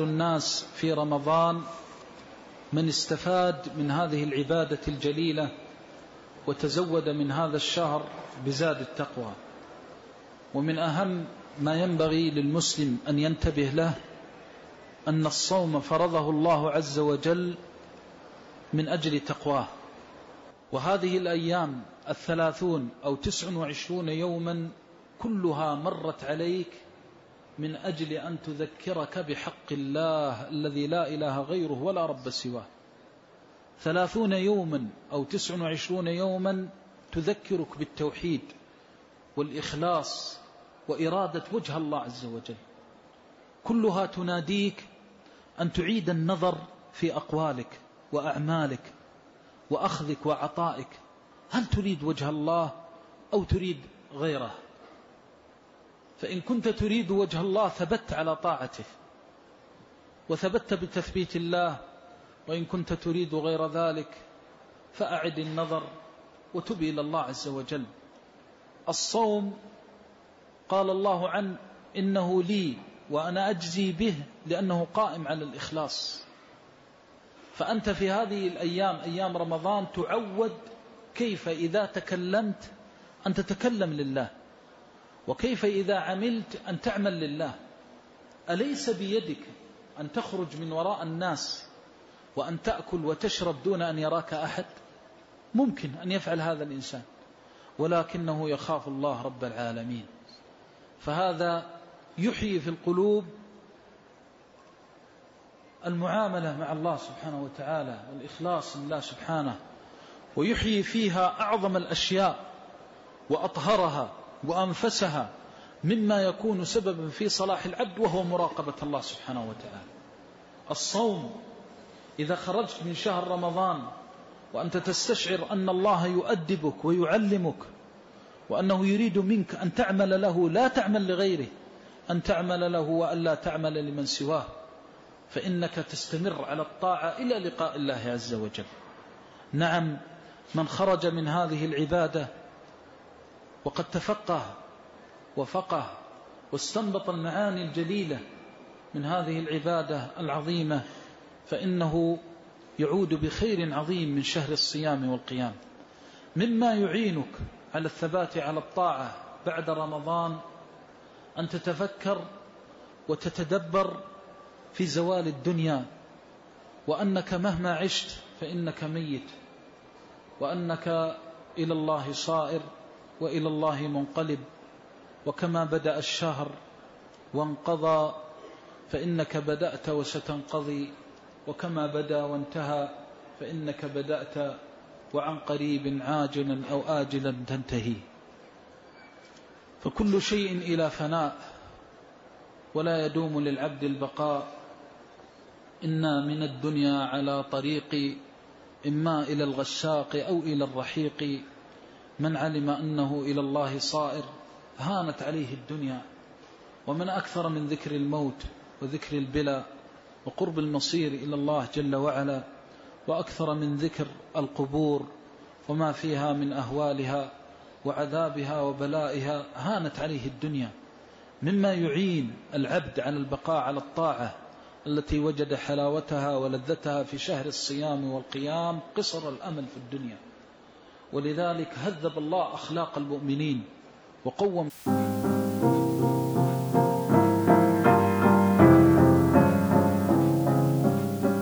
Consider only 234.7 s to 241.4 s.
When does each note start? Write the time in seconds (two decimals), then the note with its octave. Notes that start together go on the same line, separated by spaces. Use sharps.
234.86 G#2 G3 C4
235.23 G#2 G3 C4
235.61 C3 E3 A#3
235.98 C3 E3 A#3
236.35 C3 F3 A#3
236.72 C3 F3 A#3
237.09 G#2 F3 A#3 E4
237.47 G#2 F3 A#3 E4
237.84 G2 G3 A#3 F4
238.22 G2 G3 A#3 F4
238.59 F2 C3 E3 G#3 E4
238.97 F2 C3 E3 G#3 E4
239.34 G2 F3 G#3 C#4
239.71 G2 F3 G#3 C#4
240.09 C#3 E3 G#3 C4
240.46 C#3 E3 G#3 C4
240.84 G#2 G3 C#4
241.23 G3 C#4